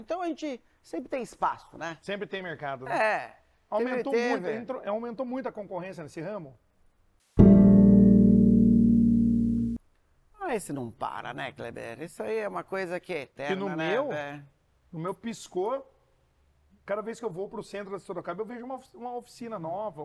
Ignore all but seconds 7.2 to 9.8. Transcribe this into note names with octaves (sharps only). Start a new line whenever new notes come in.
A#1 A#2 G3 A3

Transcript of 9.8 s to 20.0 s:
Ah, esse não para, né, Kleber? Isso aí é uma coisa que é eterna, no né? meu- É. No meu piscou, cada vez que eu vou pro centro da Sorocaba, eu vejo uma, uma oficina nova,